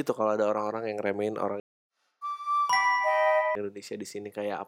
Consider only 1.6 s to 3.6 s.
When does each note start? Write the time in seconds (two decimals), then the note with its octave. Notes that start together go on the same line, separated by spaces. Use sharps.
2.22 D6
2.69 G5 B5 B6
3.04 D#5 G5 A5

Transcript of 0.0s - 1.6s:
tuh kalau ada orang-orang yang remehin orang